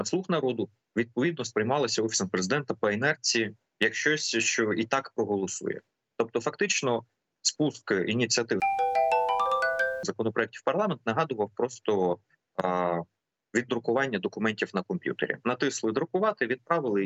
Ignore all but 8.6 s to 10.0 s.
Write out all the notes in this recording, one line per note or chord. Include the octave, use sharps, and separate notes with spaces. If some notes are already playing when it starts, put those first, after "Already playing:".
G5
B4 G5
E5 G5
B4 A5
G5 B5
D6
C5
D6
E5 F#6
C5 G6